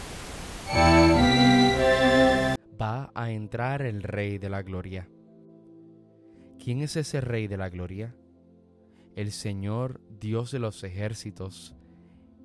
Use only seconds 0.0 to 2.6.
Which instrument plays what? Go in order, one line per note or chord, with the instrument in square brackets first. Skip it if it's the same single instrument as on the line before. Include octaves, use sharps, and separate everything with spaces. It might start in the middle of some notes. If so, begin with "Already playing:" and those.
[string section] E2 E4 D5 G5 A5 C#7
C2 C3 B3 G4 F5 B6
C2 C4 G4 C5 E5 A6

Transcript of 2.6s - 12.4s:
va a entrar el Rey de la Gloria. ¿Quién es ese Rey de la Gloria? El Señor Dios de los ejércitos.